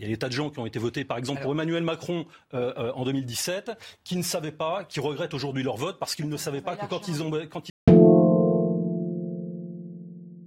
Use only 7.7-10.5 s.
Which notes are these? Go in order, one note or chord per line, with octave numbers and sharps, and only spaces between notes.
D#3 F3 A3 A#3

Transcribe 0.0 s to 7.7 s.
a des tas de gens qui ont été votés, par exemple, pour Emmanuel Macron euh, euh en 2017, qui ne savaient pas, qui regrettent aujourd'hui leur vote parce qu'ils ne savaient pas que quand ils, ont, quand